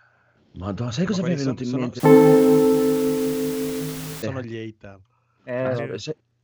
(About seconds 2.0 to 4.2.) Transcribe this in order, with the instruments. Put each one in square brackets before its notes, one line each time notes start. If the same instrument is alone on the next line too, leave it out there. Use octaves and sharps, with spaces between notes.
[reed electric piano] D#3 C4 A4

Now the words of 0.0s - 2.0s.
Madonna, sai cosa Ma mi è venuto in sono, mente?